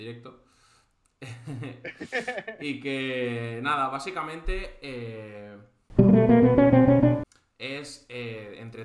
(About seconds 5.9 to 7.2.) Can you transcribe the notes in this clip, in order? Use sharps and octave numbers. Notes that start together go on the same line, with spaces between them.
B2 G3
A#3
B2 A3
B2 A#3
B2 B3
B2 C#4
B2 C4
B2 C#4
B2 D4